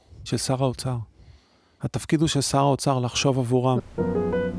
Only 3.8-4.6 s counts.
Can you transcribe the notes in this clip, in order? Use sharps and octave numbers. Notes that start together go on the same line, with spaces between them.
F#2 F3 B3 A#4
G#4
B4